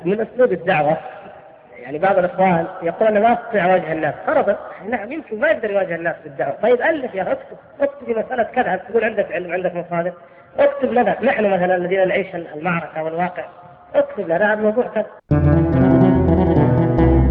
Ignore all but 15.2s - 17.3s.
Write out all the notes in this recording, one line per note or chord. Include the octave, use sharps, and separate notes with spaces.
E2 D3
D3
E3
C3 E3
F#3
E3
F#3
E2
E3
F#3
E3
B2 D3
E3
C2 E3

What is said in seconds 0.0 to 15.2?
من أسلوب الدعوة يعني بعض الإخوان يقول أنا ما أستطيع أواجه الناس. فرضا نعم يمكن ما يقدر يواجه الناس بالدعوة. طيب ألف يا أخي اكتب اكتب في مسألة كذا. تقول عندك علم عندك مصادر؟ اكتب لنا نحن مثلا الذين نعيش المعركة والواقع اكتب لنا الموضوع كذا.